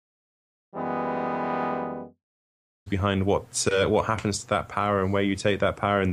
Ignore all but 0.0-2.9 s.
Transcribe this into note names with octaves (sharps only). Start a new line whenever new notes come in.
F#2 E3 G3 G#3 B3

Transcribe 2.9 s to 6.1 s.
behind what uh, what happens to that power and where you take that power in